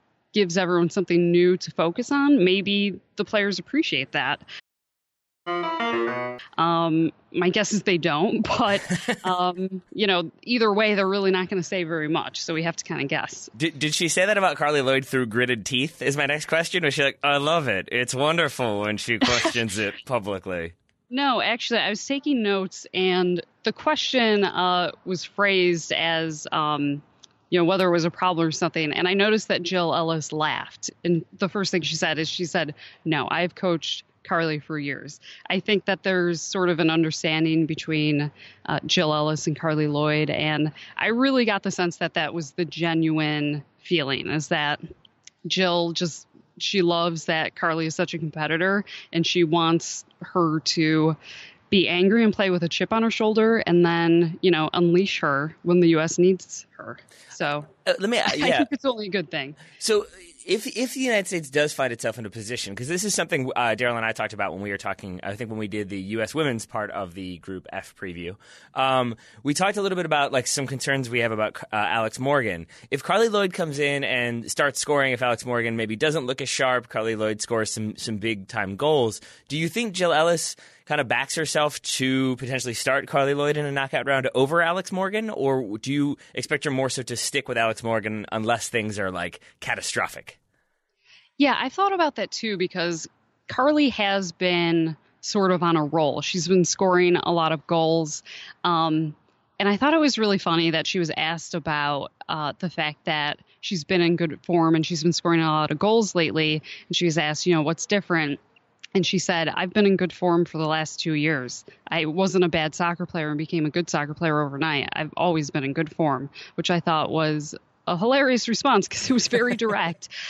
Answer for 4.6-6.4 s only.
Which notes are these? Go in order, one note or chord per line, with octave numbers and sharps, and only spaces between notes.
F3
E4
A#3
A#2
B2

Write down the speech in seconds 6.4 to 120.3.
Um, my guess is they don't, but um, you know, either way, they're really not going to say very much. So we have to kind of guess. Did, did she say that about Carli Lloyd through gritted teeth? Is my next question. Was she like, "I love it. It's wonderful" when she questions it publicly? No, actually, I was taking notes, and the question uh, was phrased as. Um, you know, whether it was a problem or something. And I noticed that Jill Ellis laughed. And the first thing she said is she said, No, I've coached carli for years. I think that there's sort of an understanding between uh, Jill Ellis and carli Lloyd. And I really got the sense that that was the genuine feeling is that Jill just she loves that carli is such a competitor and she wants her to be angry and play with a chip on her shoulder and then, you know, unleash her when the US needs her. So uh, let me yeah. I think it's only a good thing. So if if the United States does find itself in a position, because this is something uh, Daryl and I talked about when we were talking, I think when we did the U.S. women's part of the Group F preview, um, we talked a little bit about like some concerns we have about uh, Alex Morgan. If Carli Lloyd comes in and starts scoring, if Alex Morgan maybe doesn't look as sharp, Carli Lloyd scores some some big time goals. Do you think Jill Ellis kind of backs herself to potentially start Carli Lloyd in a knockout round over Alex Morgan, or do you expect her more so to stick with Alex Morgan unless things are like catastrophic? Yeah, I thought about that too because Carli has been sort of on a roll. She's been scoring a lot of goals. Um, and I thought it was really funny that she was asked about uh, the fact that she's been in good form and she's been scoring a lot of goals lately. And she was asked, you know, what's different? And she said, I've been in good form for the last two years. I wasn't a bad soccer player and became a good soccer player overnight. I've always been in good form, which I thought was a hilarious response because it was very direct.